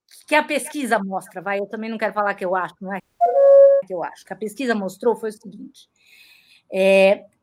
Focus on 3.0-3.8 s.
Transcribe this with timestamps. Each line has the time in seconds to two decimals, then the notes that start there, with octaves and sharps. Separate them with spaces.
3.21 F5
3.27 B4
3.33 C#5